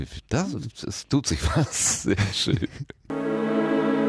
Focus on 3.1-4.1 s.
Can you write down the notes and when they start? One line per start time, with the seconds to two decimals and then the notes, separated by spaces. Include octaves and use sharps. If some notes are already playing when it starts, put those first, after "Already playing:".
Already playing: D#3 A3 C#4
3.23 E4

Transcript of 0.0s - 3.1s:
das, das tut sich was. Sehr schön.